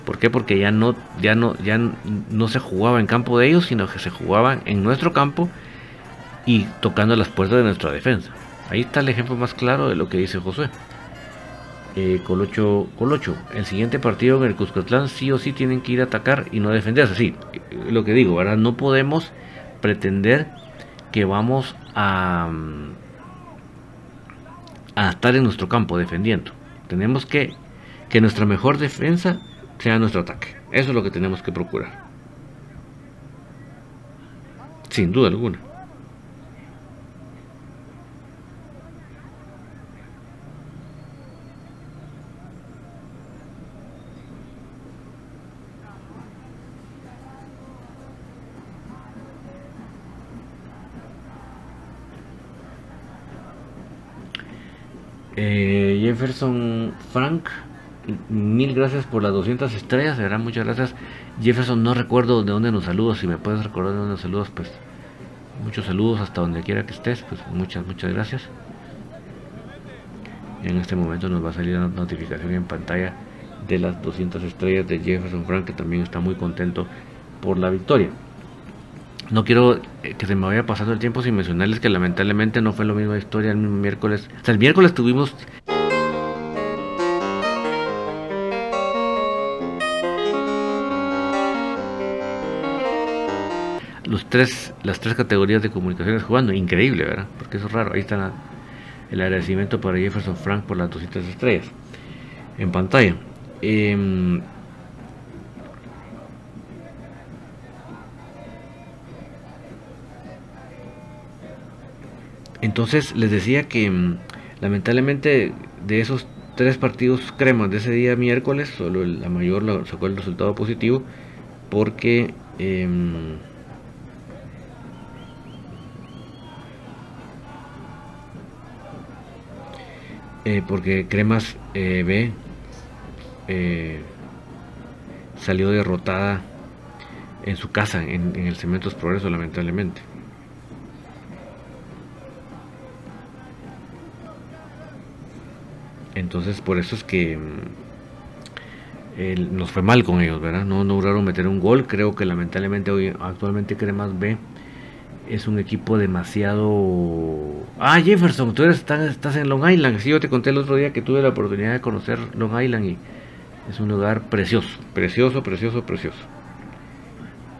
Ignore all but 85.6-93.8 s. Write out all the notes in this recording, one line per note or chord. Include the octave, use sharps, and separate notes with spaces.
D#2 G#4
D#2 C5
A#3 C5
D#2
G#3 C#5
G2
F3
G2
A#3 D#5
C#5
D#3
A#4
G#2 C5
D#3
G3
A#3
G3 C#5
A#3
G#3
C#3
F2
F2 D#5
F3 C5
G#4
G#3
C#4
G#3
C4
G2 C#4
G2
G3
A#3
G2 C4
G3
G2
D#3
F3 C#4
C4
A#3
D#4
A#3
G2
F3